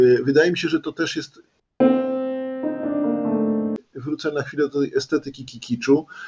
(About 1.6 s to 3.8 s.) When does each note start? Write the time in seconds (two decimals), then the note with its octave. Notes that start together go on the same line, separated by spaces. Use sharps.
1.80 C4
2.63 D#4
2.83 D4
3.04 A#3
3.25 A3